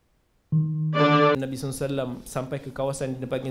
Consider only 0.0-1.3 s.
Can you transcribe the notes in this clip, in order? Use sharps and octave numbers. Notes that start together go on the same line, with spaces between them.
D#3
D3 D4 D5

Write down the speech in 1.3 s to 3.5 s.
Nabi SAW sampai ke kawasan yang dipanggil